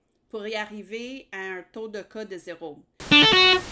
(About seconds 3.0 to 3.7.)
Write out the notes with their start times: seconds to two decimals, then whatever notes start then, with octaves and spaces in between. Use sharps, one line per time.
3.12 D4
3.22 A4
3.33 F#4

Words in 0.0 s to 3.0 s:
pour y arriver à un taux de cas de zéro.